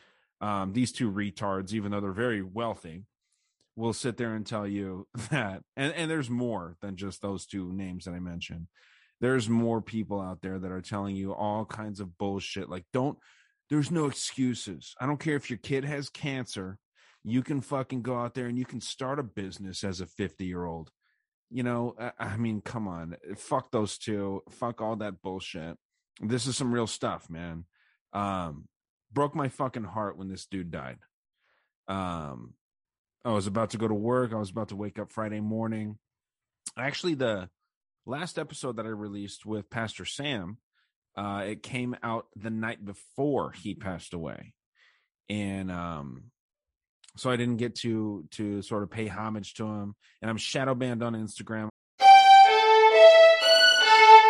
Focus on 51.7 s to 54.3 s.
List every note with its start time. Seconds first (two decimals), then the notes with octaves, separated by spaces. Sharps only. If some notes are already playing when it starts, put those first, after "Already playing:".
52.00 G5
52.49 A4
52.93 E5
53.42 F#6
53.84 A4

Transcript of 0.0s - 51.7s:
Um these two retards even though they're very wealthy will sit there and tell you that and and there's more than just those two names that i mentioned. There's more people out there that are telling you all kinds of bullshit. Like don't there's no excuses i don't care if your kid has cancer you can fucking go out there and you can start a business as a 50 year old. You know, I, mean, come on, fuck those two, fuck all that bullshit. This is some real stuff, man. Um, broke my fucking heart when this dude died. Um, I was about to go to work. I was about to wake up Friday morning. Actually, the last episode that I released with Pastor Sam, uh, it came out the night before he passed away. And, um, so I didn't get to to sort of pay homage to him. And I'm shadow banned on Instagram.